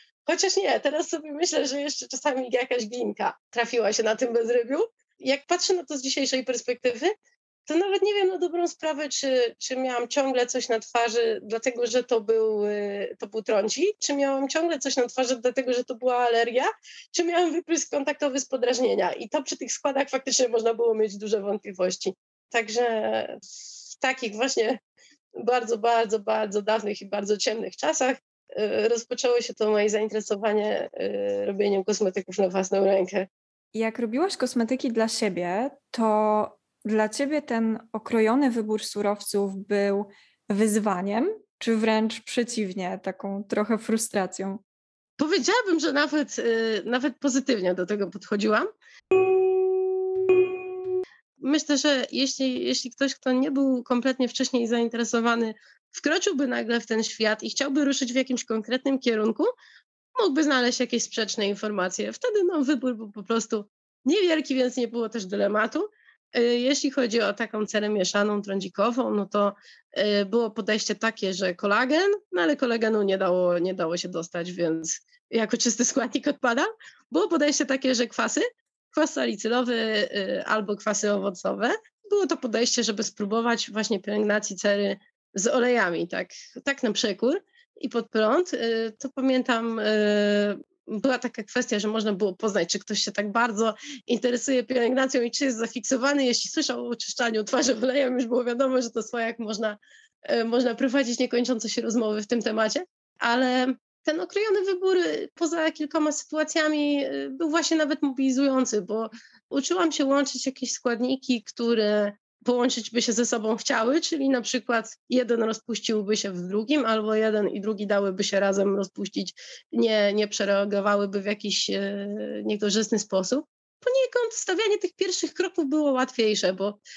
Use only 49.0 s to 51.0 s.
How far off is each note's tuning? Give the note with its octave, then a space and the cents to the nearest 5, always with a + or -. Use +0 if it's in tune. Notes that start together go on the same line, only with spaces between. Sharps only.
F#4 +30
F#4 +0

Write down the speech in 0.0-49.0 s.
Chociaż nie, teraz sobie myślę, że jeszcze czasami jakaś glinka trafiła się na tym bezrybiu. Jak patrzę na to z dzisiejszej perspektywy, to nawet nie wiem na dobrą sprawę, czy, czy miałam ciągle coś na twarzy, dlatego że to był, y, to był czy miałam ciągle coś na twarzy, dlatego że to była alergia, czy miałam wyprysk kontaktowy z podrażnienia. I to przy tych składach faktycznie można było mieć duże wątpliwości. Także w takich właśnie bardzo, bardzo, bardzo dawnych i bardzo ciemnych czasach y, rozpoczęło się to moje zainteresowanie y, robieniem kosmetyków na własną rękę. Jak robiłaś kosmetyki dla siebie, to dla ciebie ten okrojony wybór surowców był wyzwaniem, czy wręcz przeciwnie, taką trochę frustracją? Powiedziałabym, że nawet, y, nawet pozytywnie do tego podchodziłam.